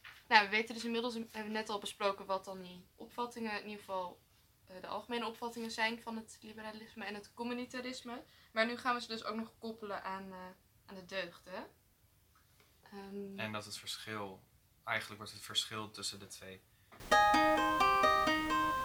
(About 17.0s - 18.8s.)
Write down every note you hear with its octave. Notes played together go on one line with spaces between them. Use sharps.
D#5 G#5
D#4
C5
G4
D#5
D#4
C5